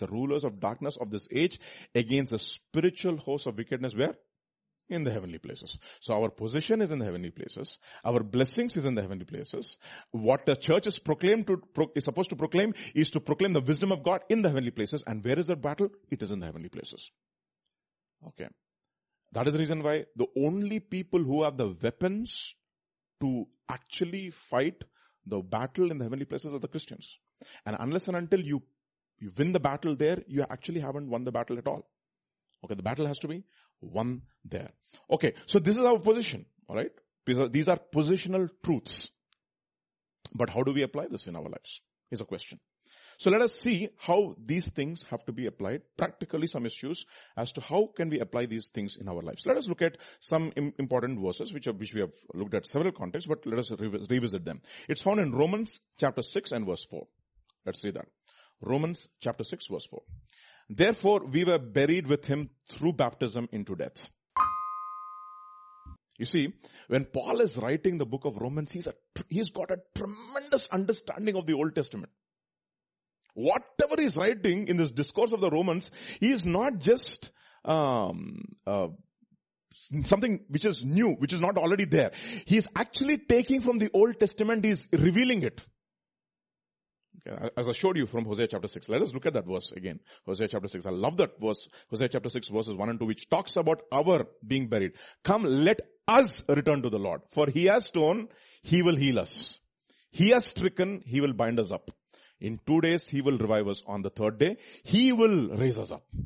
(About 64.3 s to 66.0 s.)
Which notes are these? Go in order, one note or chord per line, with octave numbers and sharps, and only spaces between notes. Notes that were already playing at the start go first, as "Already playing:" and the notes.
C6 D#6